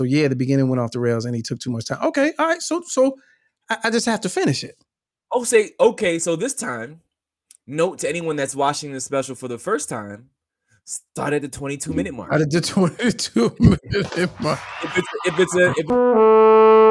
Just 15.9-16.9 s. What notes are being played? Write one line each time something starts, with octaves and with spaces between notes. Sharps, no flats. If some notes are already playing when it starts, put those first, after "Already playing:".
Already playing: B3
A3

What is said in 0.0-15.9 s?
yeah, the beginning went off the rails and he took too much time. Okay, all right, so so I, I just have to finish it. Oh, say okay. So this time, note to anyone that's watching this special for the first time: start at the 22 minute mark. Did the 22 minute mark. If it's if it's a if